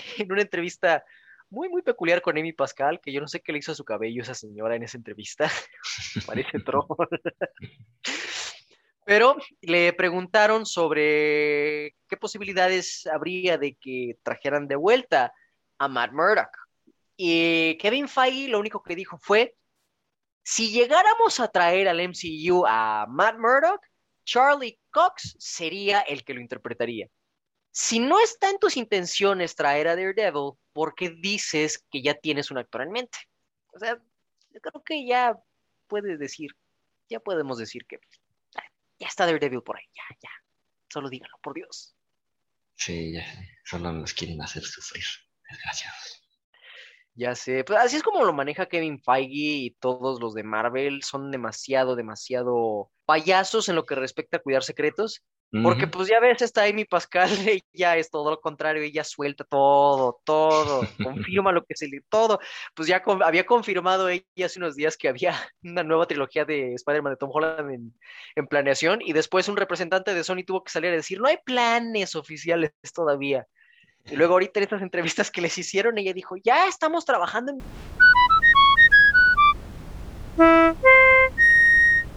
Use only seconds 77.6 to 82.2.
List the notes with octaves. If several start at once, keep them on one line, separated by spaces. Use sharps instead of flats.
F#6
B5
E6
A#6
C#6
A#6
G#6
F#6
D6
E4
C5
A#6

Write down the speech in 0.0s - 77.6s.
en una entrevista muy, muy peculiar con Amy Pascal, que yo no sé qué le hizo a su cabello esa señora en esa entrevista, parece troll. Pero le preguntaron sobre qué posibilidades habría de que trajeran de vuelta a Matt Murdock. Y Kevin Feige lo único que dijo fue, si llegáramos a traer al MCU a Matt Murdock, Charlie Cox sería el que lo interpretaría. Si no está en tus intenciones traer a Daredevil, ¿por qué dices que ya tienes un actor en mente? O sea, yo creo que ya puedes decir, ya podemos decir que ya está Daredevil por ahí, ya, ya. Solo díganlo, por Dios. Sí, ya sé. Solo nos quieren hacer sufrir. Desgraciados. Ya sé, pues así es como lo maneja Kevin Feige y todos los de Marvel, son demasiado, demasiado payasos en lo que respecta a cuidar secretos, porque pues ya ves, esta Amy Pascal, ella es todo lo contrario, ella suelta todo, todo, confirma lo que se le, todo, pues ya con- había confirmado ella hace unos días que había una nueva trilogía de Spider-Man de Tom Holland en, en planeación, y después un representante de Sony tuvo que salir a decir, no hay planes oficiales todavía. Y luego ahorita en estas entrevistas que les hicieron, ella dijo, ya estamos trabajando en